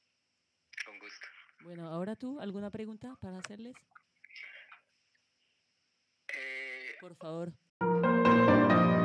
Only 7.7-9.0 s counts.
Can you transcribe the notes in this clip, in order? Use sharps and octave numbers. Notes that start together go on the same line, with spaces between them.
F3 A#4
A#3 C5
A#2 C5
G2 D5
F3 D#5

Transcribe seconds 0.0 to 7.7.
Con gusto. Bueno, ahora tú, ¿alguna pregunta para hacerles? Eh, Por favor.